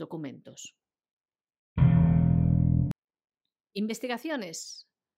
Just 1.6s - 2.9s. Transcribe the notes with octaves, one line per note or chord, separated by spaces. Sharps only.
E1 C#3